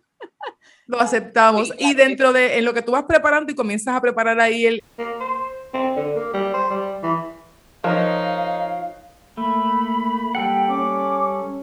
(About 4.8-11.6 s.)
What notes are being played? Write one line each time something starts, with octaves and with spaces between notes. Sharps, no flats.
A#3
C5
C4
D3
A#3
G3
C5
G3
E3
F3 D#4 A#4 C#5 F5 F#6
A3 A#3 B5
G3 A4 F#5 G5
C#4 D6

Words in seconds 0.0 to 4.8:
Lo aceptamos. y dentro de en lo que tú vas preparando y comienzas a preparar ahí el,